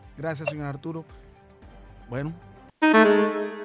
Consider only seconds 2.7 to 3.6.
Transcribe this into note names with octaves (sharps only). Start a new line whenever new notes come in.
D#4
A3
G#3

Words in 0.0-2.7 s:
Gracias, señor Arturo. Bueno,